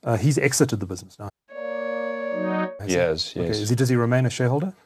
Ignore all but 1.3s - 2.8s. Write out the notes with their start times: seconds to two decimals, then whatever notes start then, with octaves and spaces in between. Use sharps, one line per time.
1.54 A#3 C#5 D5
2.32 F#3 D#4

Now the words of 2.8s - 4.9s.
He has. Yes. Okay. Is he, does he remain a shareholder?